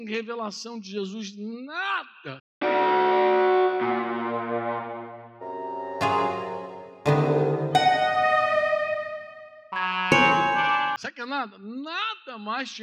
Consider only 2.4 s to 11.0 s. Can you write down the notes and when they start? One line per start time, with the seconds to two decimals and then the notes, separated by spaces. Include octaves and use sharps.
2.63 F#4 D5
3.81 A#2
5.41 F#2 C3 A#5
6.01 F#3 F4 G#4
7.06 C2 D3 D#3 B3
7.75 D#5 F#5
9.73 F#3 B5 G#6
10.12 C#5 G#5 C6 G6
10.56 D4 G6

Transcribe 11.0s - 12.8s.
sabe que é nada? Nada mais te